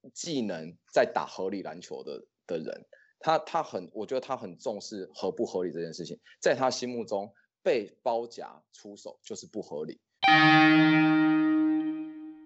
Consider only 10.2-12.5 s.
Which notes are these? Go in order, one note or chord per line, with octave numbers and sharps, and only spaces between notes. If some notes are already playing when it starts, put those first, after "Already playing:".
D#4 G5